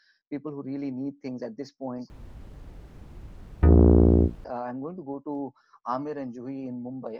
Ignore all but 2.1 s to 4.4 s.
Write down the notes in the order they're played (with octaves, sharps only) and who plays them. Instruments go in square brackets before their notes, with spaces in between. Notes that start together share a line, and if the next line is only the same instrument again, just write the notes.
[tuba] A#1 [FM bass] D#2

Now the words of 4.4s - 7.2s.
Uh, i'm going to go to amir and juhi in mumbai.